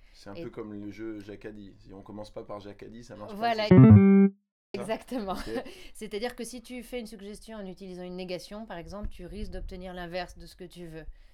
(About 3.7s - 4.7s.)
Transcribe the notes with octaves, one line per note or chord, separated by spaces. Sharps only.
F#3
C3
A3
G#2
G3